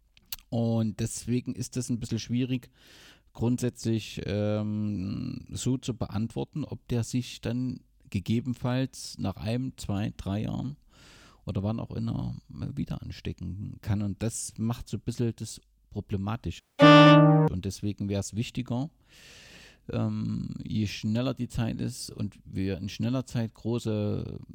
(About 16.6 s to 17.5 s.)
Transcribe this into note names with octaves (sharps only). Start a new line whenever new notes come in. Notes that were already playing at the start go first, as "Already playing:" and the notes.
D#3 D4